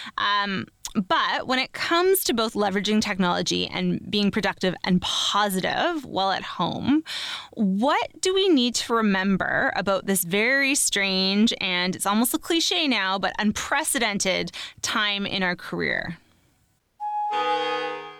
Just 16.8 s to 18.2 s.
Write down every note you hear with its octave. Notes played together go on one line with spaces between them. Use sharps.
G#5
D#3 B3 G#4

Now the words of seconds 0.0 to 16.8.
Um, but when it comes to both leveraging technology and being productive and positive while at home, what do we need to remember about this very strange and it's almost a cliche now, but unprecedented time in our career?